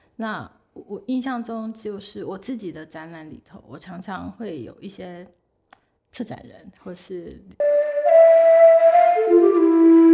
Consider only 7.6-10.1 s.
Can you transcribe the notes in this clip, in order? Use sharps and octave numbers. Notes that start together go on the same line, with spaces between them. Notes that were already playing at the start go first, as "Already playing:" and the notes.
Already playing: D5
F5
E5
E5
F5
A4
F4
G4
F4
E4